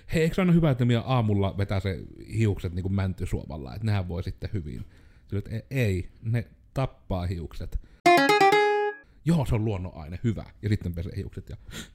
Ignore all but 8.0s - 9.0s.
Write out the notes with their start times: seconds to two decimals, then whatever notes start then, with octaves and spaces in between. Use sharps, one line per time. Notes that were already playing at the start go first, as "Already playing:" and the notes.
8.06 F4
8.17 C#4
8.29 G#4
8.40 G4
8.52 G#4